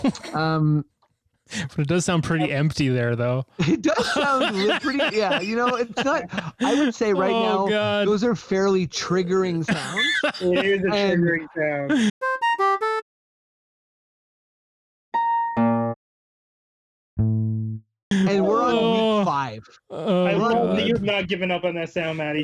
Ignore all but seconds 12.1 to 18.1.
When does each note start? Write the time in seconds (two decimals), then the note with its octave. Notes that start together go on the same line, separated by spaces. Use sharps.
12.22 C5
12.42 A#5
12.59 G4
12.82 A4
15.14 A#5
15.57 A#2
17.19 A2